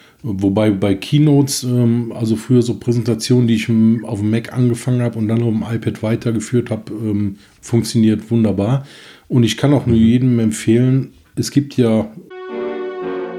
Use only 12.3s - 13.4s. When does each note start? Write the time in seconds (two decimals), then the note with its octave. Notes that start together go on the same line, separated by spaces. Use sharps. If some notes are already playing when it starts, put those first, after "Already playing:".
Already playing: F#4
12.50 G3 A#3 D4
13.02 F3 A#3 C#4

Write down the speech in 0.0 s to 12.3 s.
wobei bei Keynotes, ähm, also früher so Präsentationen, die ich auf dem Mac angefangen habe und dann auf dem iPad weitergeführt habe, ähm, funktioniert wunderbar. Und ich kann auch nur mhm. jedem empfehlen, es gibt ja